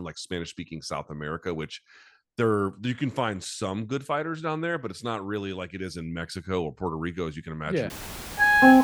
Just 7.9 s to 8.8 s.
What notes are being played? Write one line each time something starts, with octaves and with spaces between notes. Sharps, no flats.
G#5
C4